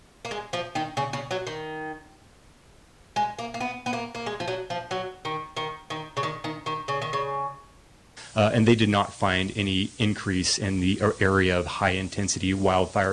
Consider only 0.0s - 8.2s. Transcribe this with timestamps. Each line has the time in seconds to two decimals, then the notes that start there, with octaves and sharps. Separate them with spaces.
0.25 A#3
0.31 G#3
0.53 F3
0.75 D#3
0.97 C#3
1.13 C#3
1.31 F#3
1.47 D#3
3.16 G#3
3.39 A#3
3.54 A#3
3.60 B3
3.86 B3
3.93 A#3
4.15 A#3
4.26 G#3
4.40 F3
4.48 F#3
4.70 F3
4.91 F#3
5.25 D#3
5.57 D#3
5.90 D#3
6.17 C#3
6.23 D#3
6.44 D#3
6.66 D#3
6.88 C#3
7.02 D#3
7.13 C#3